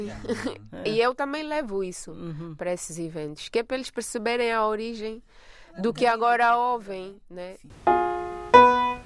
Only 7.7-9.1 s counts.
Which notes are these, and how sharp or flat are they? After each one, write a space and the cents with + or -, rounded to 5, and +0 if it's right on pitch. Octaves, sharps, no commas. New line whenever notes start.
F4 +20 G#4 +0
B3 -10 B4 +0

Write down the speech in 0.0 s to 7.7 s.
É. E eu também levo isso Uhum. para esses eventos, que é para eles perceberem a origem do que agora ouvem, né?